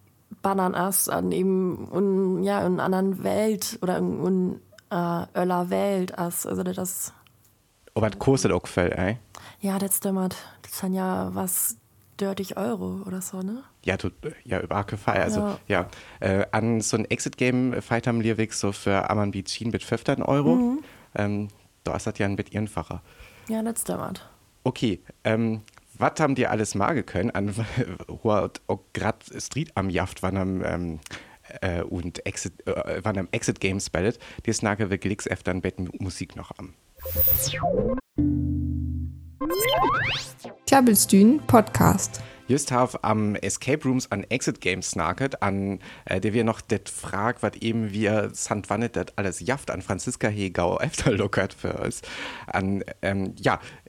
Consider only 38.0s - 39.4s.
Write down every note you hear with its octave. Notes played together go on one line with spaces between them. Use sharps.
E2 C3 B3 D4